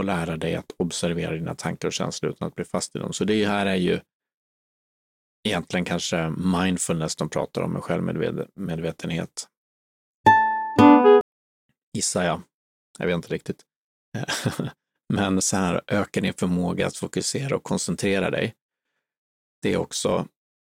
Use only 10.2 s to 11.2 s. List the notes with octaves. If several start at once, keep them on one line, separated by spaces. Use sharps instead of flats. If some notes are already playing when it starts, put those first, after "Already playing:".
A5
B3 D4
G#4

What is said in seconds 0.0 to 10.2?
lära dig att observera dina tankar och känslor utan att bli fast i dem. Så det här är ju egentligen kanske mindfulness de pratar om, med självmedvetenhet.